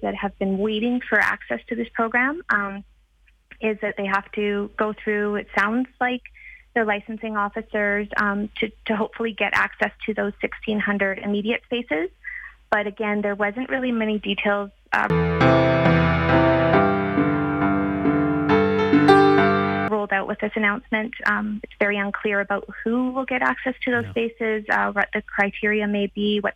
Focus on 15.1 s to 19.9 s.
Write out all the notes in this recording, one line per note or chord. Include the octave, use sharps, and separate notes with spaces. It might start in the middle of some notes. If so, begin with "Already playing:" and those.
Already playing: E2 A4
C3 E3
E2
C3 E3
G2 G4
D3
G2
D3
G2 A4
A4
D3
G4
G2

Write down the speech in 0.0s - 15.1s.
that have been waiting for access to this program um, is that they have to go through, it sounds like, the licensing officers um, to, to hopefully get access to those 1,600 immediate spaces. But again, there wasn't really many details uh,